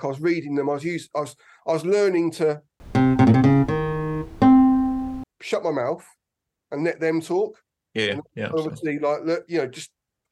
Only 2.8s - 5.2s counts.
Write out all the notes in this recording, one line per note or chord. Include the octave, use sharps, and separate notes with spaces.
C3
C3
A#2
C3
C#3
D#3
C4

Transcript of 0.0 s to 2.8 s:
I was reading them. I was used. I was I was learning to